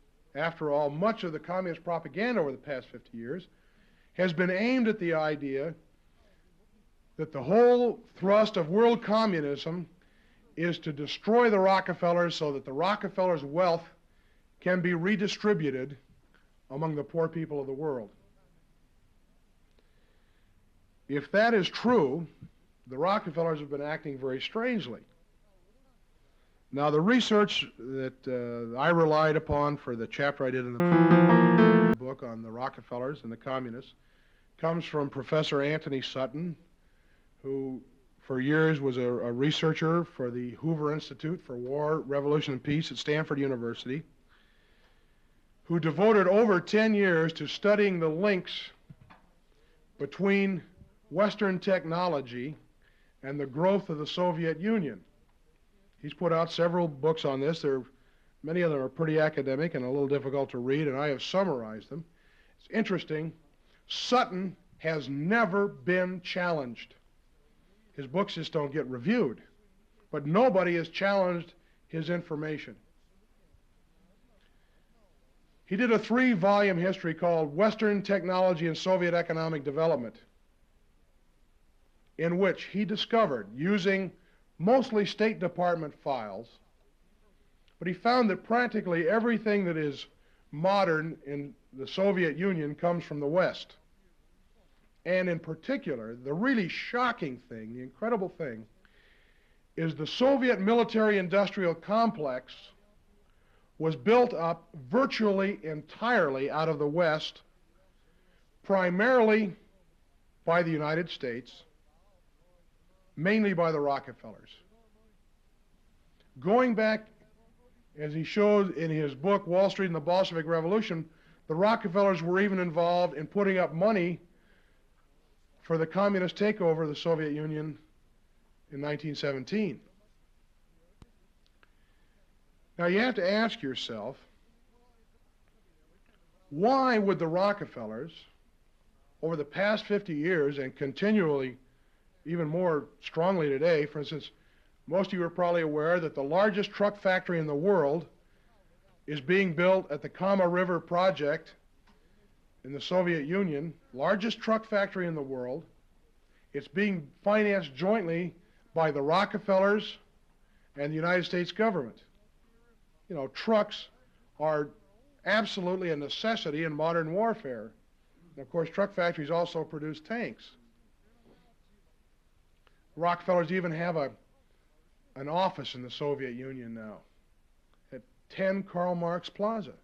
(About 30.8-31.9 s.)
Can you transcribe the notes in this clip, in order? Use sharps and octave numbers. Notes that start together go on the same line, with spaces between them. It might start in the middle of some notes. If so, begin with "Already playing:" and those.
Already playing: F3
E3
F3
A#3
A3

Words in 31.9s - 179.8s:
book on the Rockefellers and the communists comes from Professor Anthony Sutton, who for years was a, a researcher for the Hoover Institute for War, Revolution, and Peace at Stanford University who devoted over 10 years to studying the links between Western technology and the growth of the Soviet Union. He's put out several books on this. There, many of them are pretty academic and a little difficult to read, and I have summarized them. It's interesting. Sutton has never been challenged. His books just don't get reviewed. But nobody has challenged his information. He did a three volume history called Western Technology and Soviet Economic Development, in which he discovered, using mostly State Department files, but he found that practically everything that is modern in the Soviet Union comes from the West. And in particular, the really shocking thing, the incredible thing, is the Soviet military industrial complex was built up virtually entirely out of the West, primarily by the United States, mainly by the Rockefellers. Going back, as he showed in his book, Wall Street and the Bolshevik Revolution, the Rockefellers were even involved in putting up money for the communist takeover of the Soviet Union in 1917. Now you have to ask yourself, why would the Rockefellers, over the past 50 years and continually, even more strongly today, for instance, most of you are probably aware that the largest truck factory in the world is being built at the Kama River Project in the Soviet Union, largest truck factory in the world. It's being financed jointly by the Rockefellers and the United States government. You know, trucks are absolutely a necessity in modern warfare. And of course, truck factories also produce tanks. Rockefellers even have a, an office in the Soviet Union now at 10 Karl Marx Plaza.